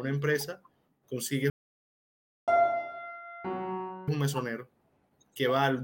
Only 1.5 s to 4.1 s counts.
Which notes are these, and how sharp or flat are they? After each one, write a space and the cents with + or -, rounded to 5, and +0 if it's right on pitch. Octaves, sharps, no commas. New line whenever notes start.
F5 -25
F#3 +10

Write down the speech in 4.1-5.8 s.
un mesonero que va al